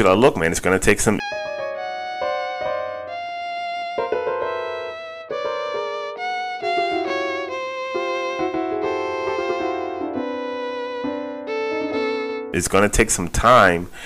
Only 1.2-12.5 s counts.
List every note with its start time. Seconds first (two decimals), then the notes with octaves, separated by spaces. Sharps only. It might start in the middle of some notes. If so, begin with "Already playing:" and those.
Already playing: G#5
1.32 D#5
1.45 D5
1.58 C#5 D#5
1.77 F#5
2.21 C5 D5
2.61 D#5
2.65 C5 D5
3.09 F5
3.98 A#4 C5
4.12 A4 B4
4.27 A#4 C5
4.41 A#4 C5 E5
5.30 B4 C#5 D5
5.44 A#4 C5
5.74 G#4 A#4
6.18 F#5
6.62 F#4 G#4 F5
6.77 F4 G4
6.92 E4 F#4
7.07 C#5
7.51 C5
7.94 F4 G4
8.39 E4 F#4
8.54 E4 F#4
8.71 G#4
8.83 G4 A4 C5
9.27 G4 A4
9.38 F4 G4
9.49 F4 G4
9.60 E4 F#4
10.01 D4 E4
10.15 C4 D4 B4
11.04 C4 D4
11.47 A4
11.71 D#4
11.81 D4
11.92 B3 C#4 A4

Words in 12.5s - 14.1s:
it's to take some time